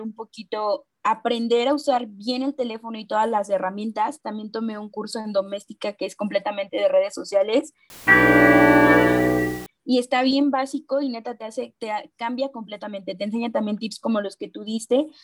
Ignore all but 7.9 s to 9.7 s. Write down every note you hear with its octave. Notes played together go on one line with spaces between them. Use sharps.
B1 E3 D4 G4